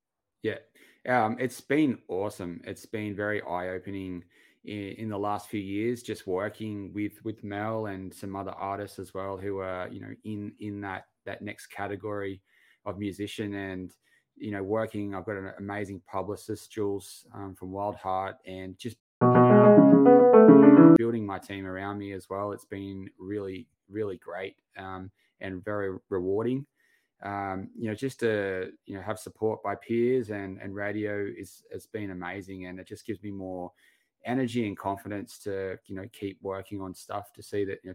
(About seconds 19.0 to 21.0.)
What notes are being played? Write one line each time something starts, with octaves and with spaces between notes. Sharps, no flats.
B2
B2
G#3
G#3
C#3
C#3
B3
B3
A3
C#3
D4
E3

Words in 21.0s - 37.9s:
building my team around me as well. It's been really, really great um, and very rewarding. Um, you know, just to you know have support by peers and and radio is has been amazing, and it just gives me more energy and confidence to you know keep working on stuff to see that you know